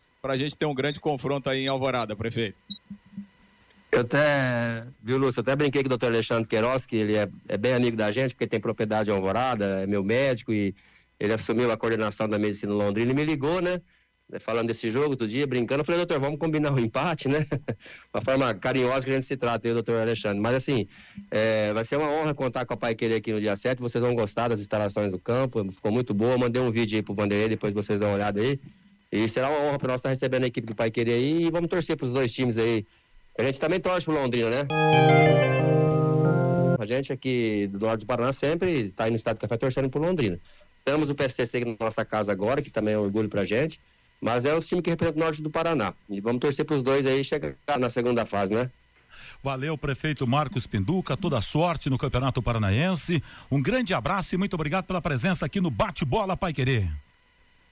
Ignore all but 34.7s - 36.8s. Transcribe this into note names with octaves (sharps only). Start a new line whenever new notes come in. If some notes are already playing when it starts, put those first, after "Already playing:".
Already playing: D#3 G#5
C3 G5
F5
C3 D5
C5
D#3
C3
F3
C3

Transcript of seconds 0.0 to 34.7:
para a gente ter um grande confronto aí em Alvorada, prefeito. Eu até, viu, Lúcio, eu até brinquei com o doutor Alexandre Queiroz, que ele é, é, bem amigo da gente, porque tem propriedade Alvorada, é meu médico e ele assumiu a coordenação da medicina Londrina e me ligou, né? Falando desse jogo outro dia, brincando, eu falei, doutor, vamos combinar o um empate, né? Uma forma carinhosa que a gente se trata, eu, doutor Alexandre. Mas assim, é, vai ser uma honra contar com a Pai Querer aqui no dia 7. Vocês vão gostar das instalações do campo, ficou muito boa. Mandei um vídeo aí pro Vanderlei, depois vocês dão uma olhada aí. E será uma honra para nós estar recebendo a equipe do Pai Querer aí e vamos torcer para os dois times aí a gente também torce pro Londrina, né?